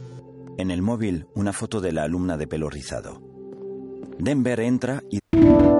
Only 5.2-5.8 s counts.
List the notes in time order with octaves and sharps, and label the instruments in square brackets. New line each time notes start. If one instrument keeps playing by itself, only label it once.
[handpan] E4
D4
B3
D4